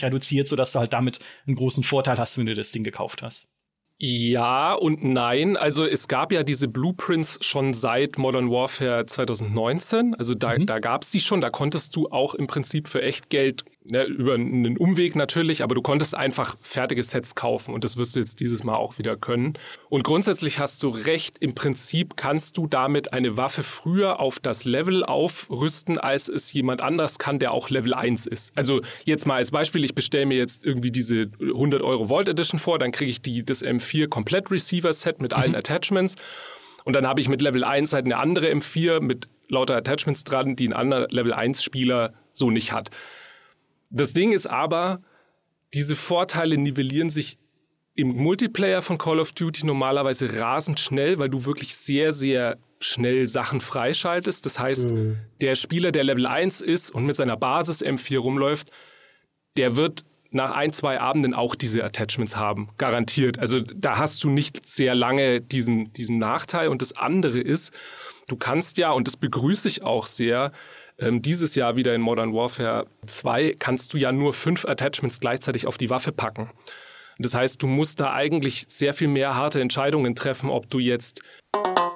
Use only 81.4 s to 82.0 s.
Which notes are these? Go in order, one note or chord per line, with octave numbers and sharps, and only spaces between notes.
G#3
F#3
F3